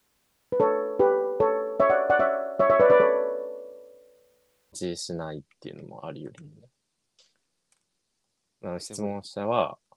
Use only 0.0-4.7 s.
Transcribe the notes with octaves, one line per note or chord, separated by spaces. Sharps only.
B4
A4 C#5
G4 B4
A4 C#5
C#5 E5
D5 F#5
D5 F#5
C#5 E5
C#5 E5
C#5 E5
B4 D5
B4 D5
A4 C#5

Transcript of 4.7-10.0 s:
事しないっていうのもありよりね。なので質問者は